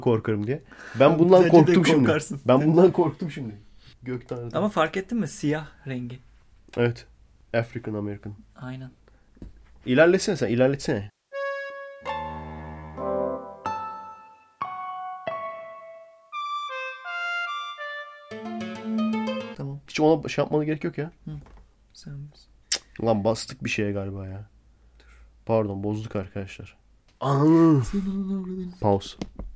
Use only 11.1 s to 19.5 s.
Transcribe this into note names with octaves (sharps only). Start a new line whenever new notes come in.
C#5
D#2 C5 C#5 A5
G3 C4 E4 B4
A5 E6
F#5 C#6
E5 C#6
D6
C5
F5
D6
D5
A3
F4
F#3
A3
D#5
A4
C5
A#3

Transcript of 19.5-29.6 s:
Tamam. Hiç ona şey yapmana gerek yok ya. Sen Lan bastık bir şeye galiba ya. Pardon bozduk arkadaşlar. Aa. Pause.